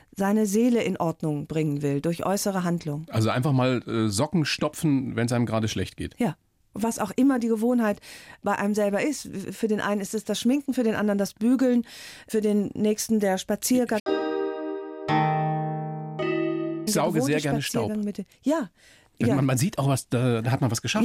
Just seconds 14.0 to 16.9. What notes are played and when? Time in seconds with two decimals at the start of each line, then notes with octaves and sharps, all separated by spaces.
14.06 D#4 G4 A#4 D#5
15.08 D#3 A3
16.19 E4 F#4 D#5